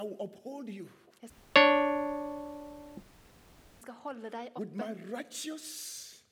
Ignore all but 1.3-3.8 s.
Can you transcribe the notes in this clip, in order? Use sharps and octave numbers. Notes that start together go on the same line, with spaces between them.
D4 C#5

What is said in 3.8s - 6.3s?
skal holde deg with my righteous